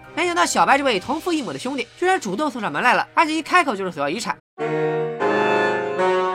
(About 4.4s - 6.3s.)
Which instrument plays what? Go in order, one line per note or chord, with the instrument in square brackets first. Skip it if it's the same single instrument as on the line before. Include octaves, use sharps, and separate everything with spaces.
[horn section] D#3 A#3 F#4
G#2 C3 F#3 G#3 F4 A5
F#3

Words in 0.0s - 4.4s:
没想到小白这位同父异母的兄弟，居然主动送上门来了，而且一开口就是索要遗产。